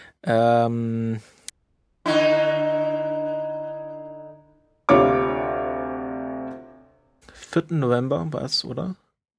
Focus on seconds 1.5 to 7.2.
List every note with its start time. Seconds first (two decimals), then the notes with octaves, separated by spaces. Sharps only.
2.06 D3 D#4 E4
4.89 D2 C3 F4 C#5 D6